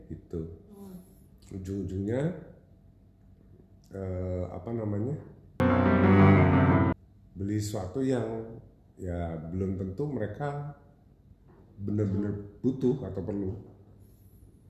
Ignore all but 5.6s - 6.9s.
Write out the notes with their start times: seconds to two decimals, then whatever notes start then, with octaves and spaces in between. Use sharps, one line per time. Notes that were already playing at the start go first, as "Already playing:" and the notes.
Already playing: F#2 B2 C4
5.70 B1
5.86 G3
6.03 G2 F#3
6.19 D2
6.36 E1 F#2
6.53 C3
6.70 A2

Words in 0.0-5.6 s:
gitu. Hmm. ujung-ujungnya eh, apa namanya